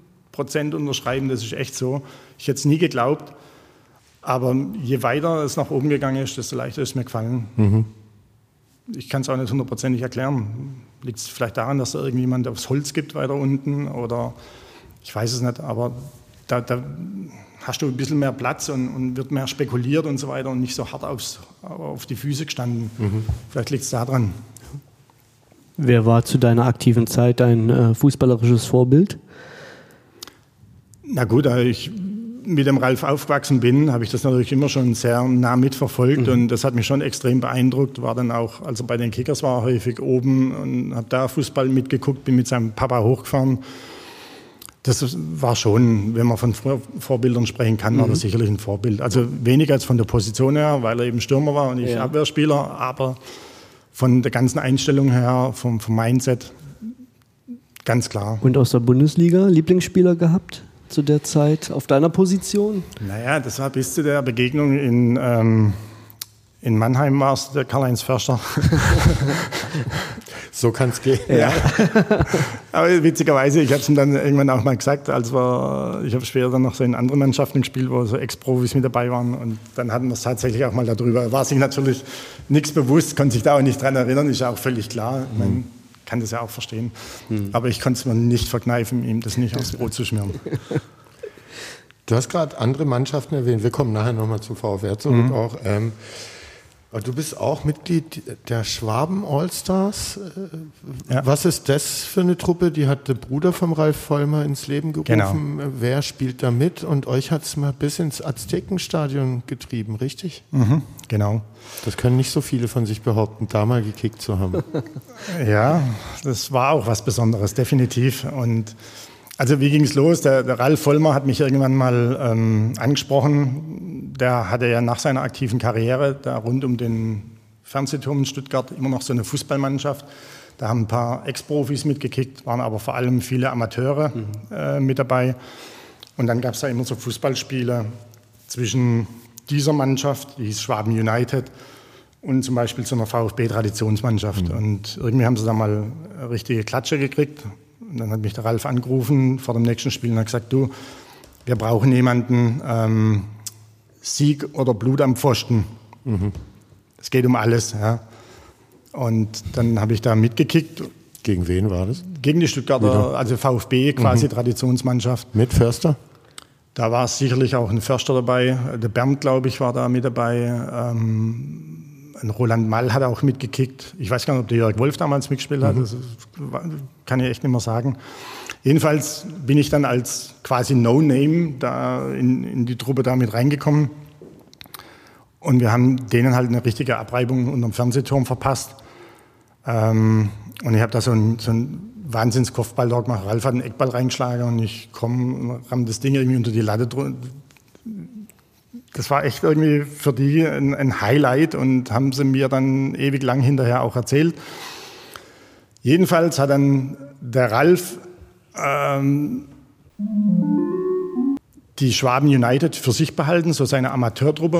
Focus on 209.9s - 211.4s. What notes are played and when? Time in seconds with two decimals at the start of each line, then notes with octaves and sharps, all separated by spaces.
209.99 G#3
210.06 A3
210.14 G#3
210.28 F3
210.42 D4
210.58 F4
210.72 F#4
211.02 F4
211.15 B3
211.21 C#4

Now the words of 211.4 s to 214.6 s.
die Schwaben United für sich behalten, so seine Amateurtruppe.